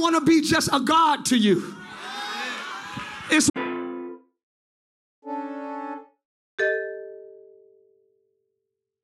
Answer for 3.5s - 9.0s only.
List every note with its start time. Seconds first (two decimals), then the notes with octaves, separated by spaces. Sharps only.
3.56 C4 F4 A4 B4
5.25 C#4 D4 A4
6.59 G4 A4 D#5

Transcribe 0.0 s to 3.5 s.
want to be just a God to you. It's